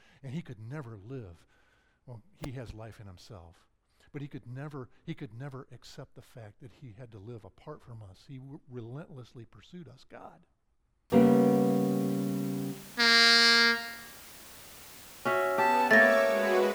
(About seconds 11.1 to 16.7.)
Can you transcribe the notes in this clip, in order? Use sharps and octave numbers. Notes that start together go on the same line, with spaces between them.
C#3 G3 A#3 B3
A#3
C#4 F#4 E5
B3 G4 A5
A3 A#3 C#5 C#6 D6 E6 A6 A#6
G#3 F#4 B4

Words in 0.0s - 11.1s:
And he could never live. Well, he has life in himself. But he could never, he could never accept the fact that he had to live apart from us. He w- relentlessly pursued us, God,